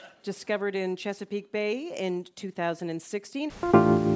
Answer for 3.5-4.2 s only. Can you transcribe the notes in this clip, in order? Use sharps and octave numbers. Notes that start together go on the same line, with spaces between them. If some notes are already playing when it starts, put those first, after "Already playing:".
F4
A2 E3 A3 D4 F4 G4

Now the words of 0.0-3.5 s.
discovered in Chesapeake Bay in 2016.